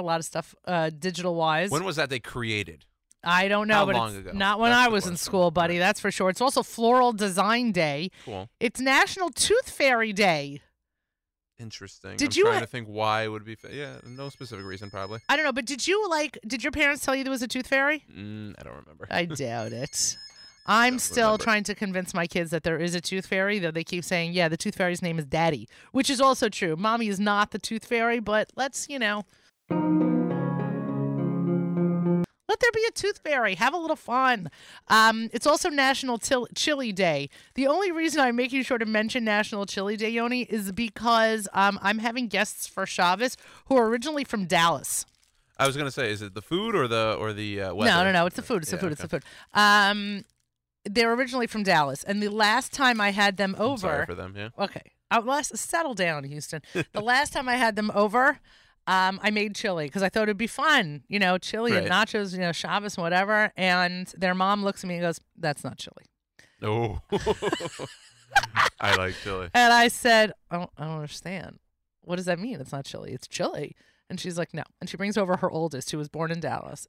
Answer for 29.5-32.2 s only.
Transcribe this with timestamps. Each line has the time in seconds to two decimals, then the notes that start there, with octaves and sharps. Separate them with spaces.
29.71 F3 D#4
30.00 F3 B3
30.30 C#3 C#4
30.59 G#3 C#4
30.88 C#3
31.18 F3
31.47 F3
31.77 F3
32.06 F3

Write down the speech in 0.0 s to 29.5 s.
A lot of stuff uh, digital wise. When was that they created? I don't know, How but long ago? not when That's I was in school, buddy. That's for sure. It's also Floral Design Day. Cool. It's National Tooth Fairy Day. Interesting. Did I'm you trying ha- to think why it would be. Fa- yeah, no specific reason, probably. I don't know, but did you like? Did your parents tell you there was a tooth fairy? Mm, I don't remember. I doubt it. I'm still remember. trying to convince my kids that there is a tooth fairy, though they keep saying, yeah, the tooth fairy's name is Daddy, which is also true. Mommy is not the tooth fairy, but let's, you know,